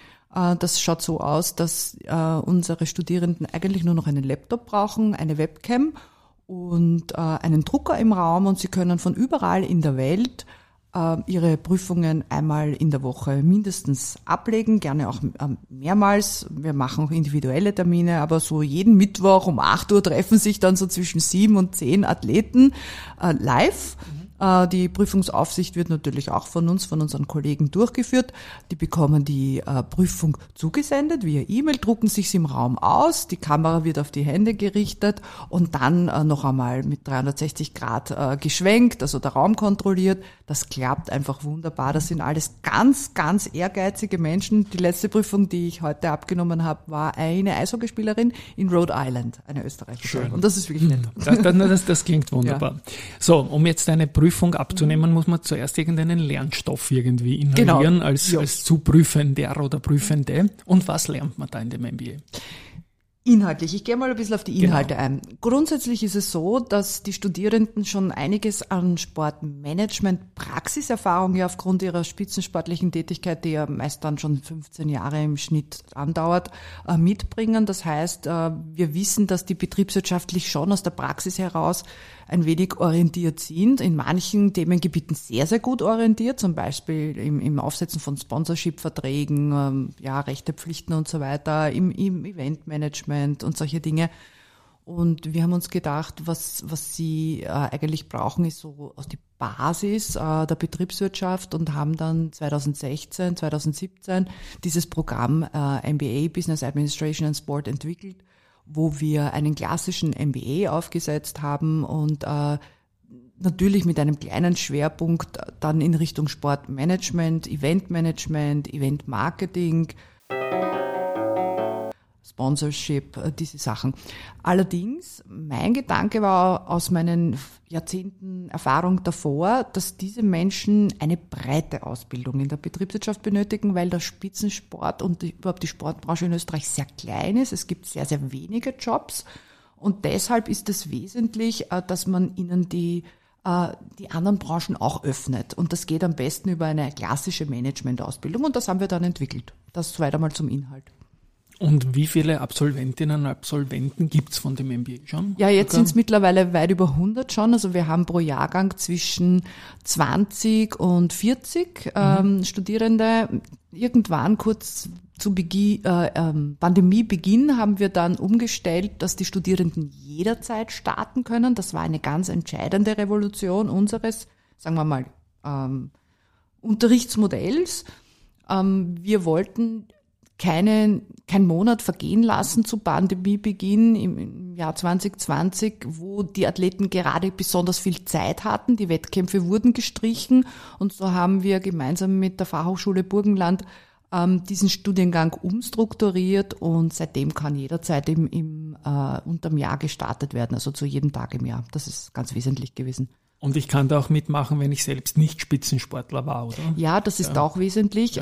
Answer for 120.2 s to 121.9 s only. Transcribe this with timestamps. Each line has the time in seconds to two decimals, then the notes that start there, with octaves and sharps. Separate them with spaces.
120.30 C3 E5
120.41 D#5
120.51 F#3 E4
120.62 D#4
120.72 C3 C#4
120.94 F#3
121.15 A2
121.36 F#3
121.57 A2 A3